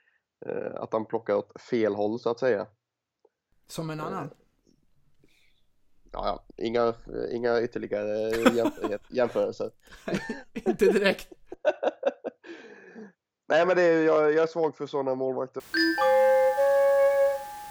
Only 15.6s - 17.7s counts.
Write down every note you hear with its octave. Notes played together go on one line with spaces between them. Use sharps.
E4 G6 A6
C5 G#5 D6
C#5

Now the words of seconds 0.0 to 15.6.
Eh, att han plockar åt fel håll så att säga. Som en annan. Ja, ja. Inga, inga ytterligare jämför- jämförelser. Inte direkt. Nej men det är, jag, jag är svag för sådana målvakter.